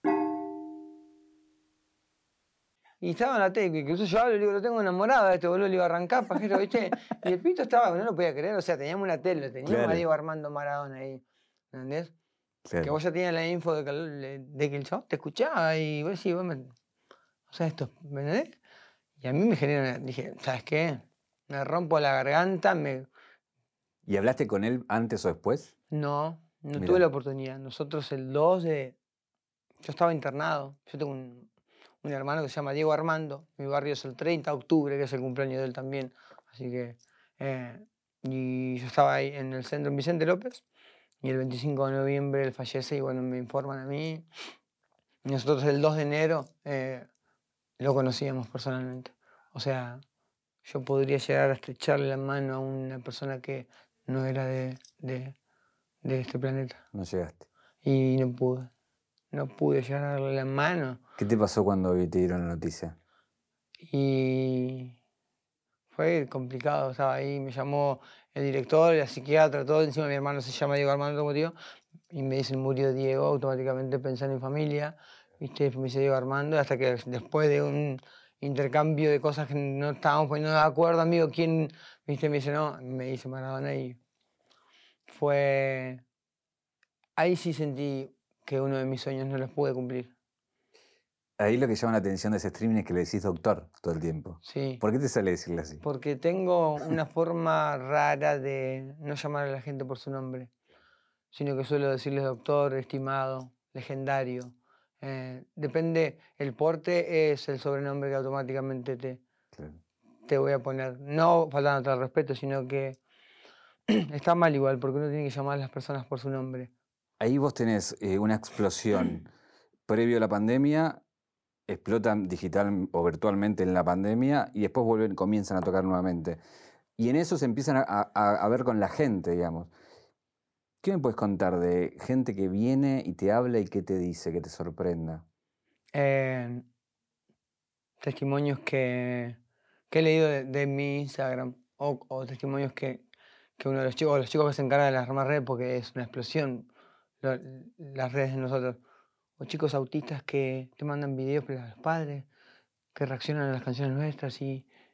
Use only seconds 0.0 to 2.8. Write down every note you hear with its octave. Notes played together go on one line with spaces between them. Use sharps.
D#4 G4 F5 A5